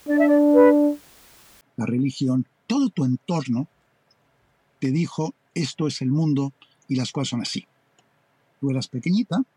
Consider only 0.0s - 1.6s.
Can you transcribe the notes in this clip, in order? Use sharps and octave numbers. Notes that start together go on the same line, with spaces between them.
D4 D5
E5
D5
B4